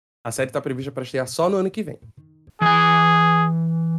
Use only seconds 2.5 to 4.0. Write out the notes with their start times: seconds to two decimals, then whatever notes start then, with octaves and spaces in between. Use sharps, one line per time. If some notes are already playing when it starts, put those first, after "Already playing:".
2.61 E3 G#4 G#5